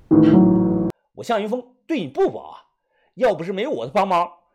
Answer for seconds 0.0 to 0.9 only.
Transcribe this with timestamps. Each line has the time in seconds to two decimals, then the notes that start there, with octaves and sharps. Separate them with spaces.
0.11 A1 A2 D#3 E3
0.33 F#3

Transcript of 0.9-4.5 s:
我向云峰对你不薄啊，要不是没有我的帮忙，